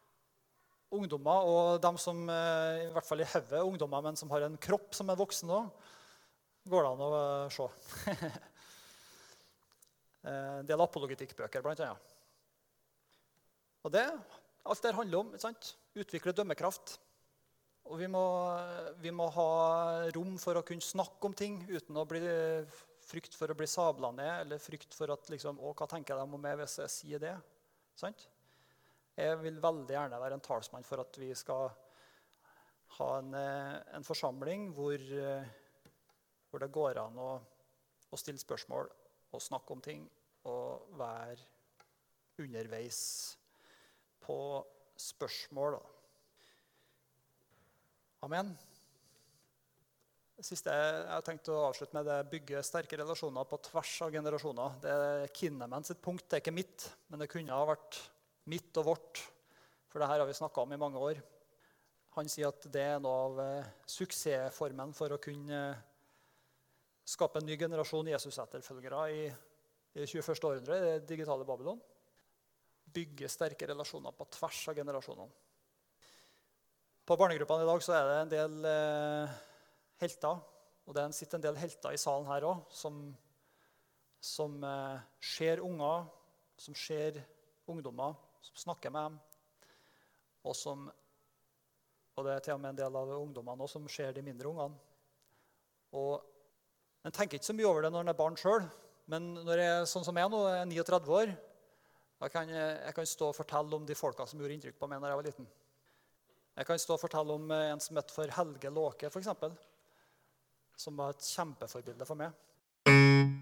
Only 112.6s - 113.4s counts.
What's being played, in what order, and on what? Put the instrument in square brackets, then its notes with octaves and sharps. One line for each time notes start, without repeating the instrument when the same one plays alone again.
[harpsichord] C#3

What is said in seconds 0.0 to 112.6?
Ungdommer og dem som eh, i hvert fall i hodet ungdommer, men som har en kropp som er voksen òg, går det an å eh, se. Eh, en del apologitikkbøker, blant annet. Og det, alt det handler om sant? utvikle dømmekraft. Og vi må, vi må, ha rom for å kunne snakke om ting uten å bli frykt for å bli sabla ned eller frykt for at liksom, å, hva tenker de om meg hvis jeg sier det. Sant? Jeg vil veldig gjerne være en talsmann for at vi skal ha en, eh, en forsamling hvor, eh, hvor, det går an å, å, stille spørsmål og snakke om ting og være underveis på spørsmål. Amen. Det siste jeg har tenkt å avslutte med, det er bygge sterke relasjoner på tvers av generasjoner. Det er Kinnaman sitt punkt, det er ikke mitt, men det kunne ha vært mitt og vårt. For det her har vi snakka om i mange år. Han sier at det er noe av eh, suksessformen for å kunne eh, skape en ny generasjon Jesus-etterfølgere i, det 21. århundre, i det digitale Babylon. Bygge sterke relasjoner på tvers av generasjonene. På barnegruppene i dag så er det en del eh, helter. Og det sitter en del helter i salen her òg som, som eh, ser unger, som ser ungdommer, som snakker med dem. Og, som, og det er til og med en del av ungdommene også, som ser de mindre ungene. Og En tenker ikke så mye over det når en er barn sjøl, men når jeg sånn som jeg nå, er 39 år, da kan jeg, jeg kan stå og fortelle om de folka som gjorde inntrykk på meg når jeg var liten. Jeg kan stå og fortelle om en som het for Helge Låke, f.eks., som var et kjempeforbilde for meg.